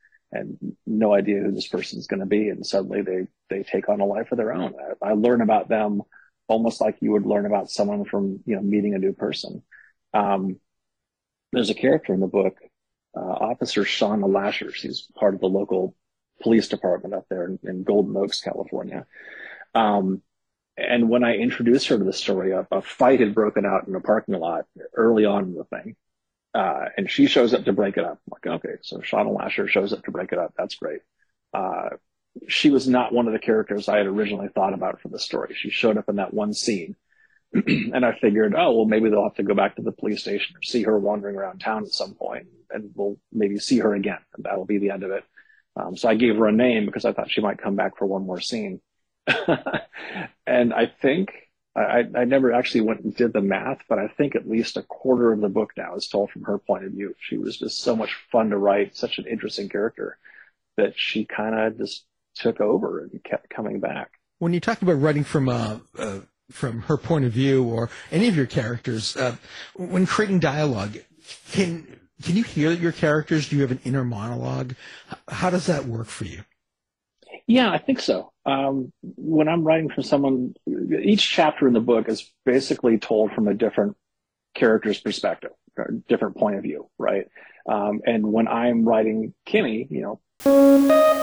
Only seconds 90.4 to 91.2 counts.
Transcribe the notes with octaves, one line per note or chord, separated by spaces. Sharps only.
C#4
D#5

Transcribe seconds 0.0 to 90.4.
and no idea who this person's going to be. And suddenly they, they take on a life of their own. I, I learn about them almost like you would learn about someone from, you know, meeting a new person. Um, there's a character in the book, uh, Officer Shauna Lashers. He's part of the local police department up there in, in Golden Oaks, California. Um, and when I introduced her to the story, a, a fight had broken out in a parking lot early on in the thing. Uh, and she shows up to break it up. I'm like, okay, so Shauna Lasher shows up to break it up. That's great. Uh, she was not one of the characters I had originally thought about for the story. She showed up in that one scene. and I figured, oh, well, maybe they'll have to go back to the police station or see her wandering around town at some point and we'll maybe see her again. And that'll be the end of it. Um, so I gave her a name because I thought she might come back for one more scene. and I think I, I never actually went and did the math, but I think at least a quarter of the book now is told from her point of view. She was just so much fun to write, such an interesting character that she kind of just took over and kept coming back. When you talk about writing from uh, uh, from her point of view or any of your characters, uh, when creating dialogue, can can you hear your characters? Do you have an inner monologue? How does that work for you? Yeah, I think so. Um, when I'm writing from someone, each chapter in the book is basically told from a different character's perspective, different point of view, right? Um, and when I'm writing Kimmie, you know,